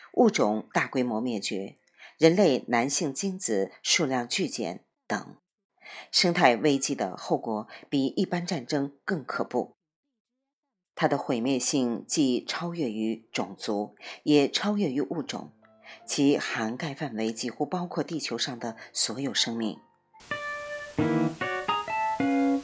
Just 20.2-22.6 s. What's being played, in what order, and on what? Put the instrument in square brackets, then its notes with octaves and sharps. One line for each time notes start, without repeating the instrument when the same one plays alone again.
[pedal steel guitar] D5
D#3 E3 A#3 E4
F#4 C#5 D5
G#4 A#5 D#6
E5 A5
C#4 B4 F5